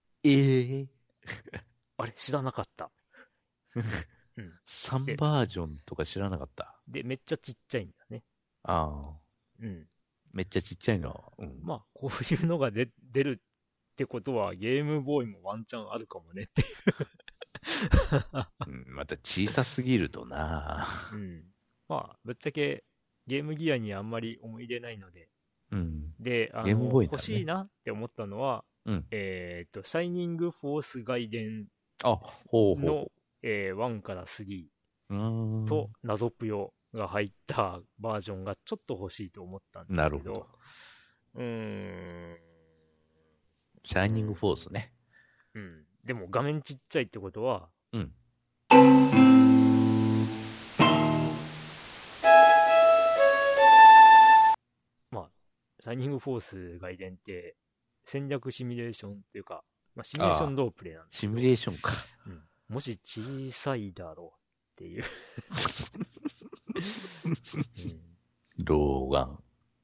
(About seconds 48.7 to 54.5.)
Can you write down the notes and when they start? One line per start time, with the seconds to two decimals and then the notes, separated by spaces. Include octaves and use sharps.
48.71 C#2 C4 B4 A5
49.12 A2 C4
50.79 D#2 A#2 D#4 E5 C6
52.24 E5 G#5
52.67 E5
53.17 C#5
53.58 A5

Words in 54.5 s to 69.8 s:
まあ、シャイニングフォース外伝って戦略シミュレーションっていうか、まあ、シミュレーションロープレイなんですシミュレーションか。うん。もし小さいだろうっていう。老眼。